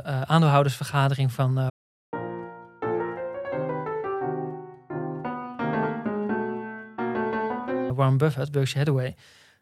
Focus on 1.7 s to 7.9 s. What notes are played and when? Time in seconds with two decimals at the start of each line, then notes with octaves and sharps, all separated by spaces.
2.13 A#2 F3 A#4
2.82 A#2 F3 A4
3.00 A#4
3.17 C5
3.34 C#5
3.45 C#5
3.52 C3 D#3 C5
3.69 B4
3.86 A4
4.04 G4
4.21 C3 D#3 F#4
4.90 C3 D#3 F4
5.25 B3
5.59 C3 D#3 A#3
5.73 A3
5.83 A#3
6.05 G#3
6.29 B2 A3
6.98 B2 A#3
7.15 A3
7.33 A3
7.50 B3
7.67 B2 C4